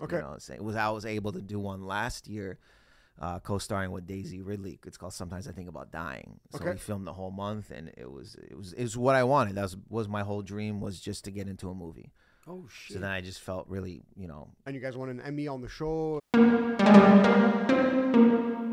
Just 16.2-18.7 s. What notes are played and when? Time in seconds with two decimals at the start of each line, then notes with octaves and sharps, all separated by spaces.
16.34 A#3
16.79 G3
16.86 G#3
16.94 G3
17.24 A#3
17.69 C4
18.14 A#3